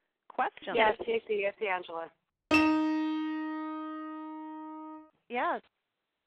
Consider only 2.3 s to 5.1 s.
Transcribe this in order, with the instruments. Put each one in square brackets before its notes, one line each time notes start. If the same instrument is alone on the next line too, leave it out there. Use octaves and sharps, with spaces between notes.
[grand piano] D#4 E7